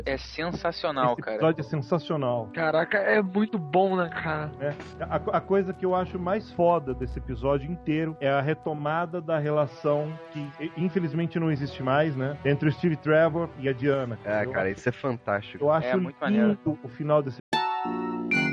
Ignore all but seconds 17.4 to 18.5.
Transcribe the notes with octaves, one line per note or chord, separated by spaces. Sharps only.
F#4 A5 A#5 E6
A#1
F#1 D#3 F#6 C7 D7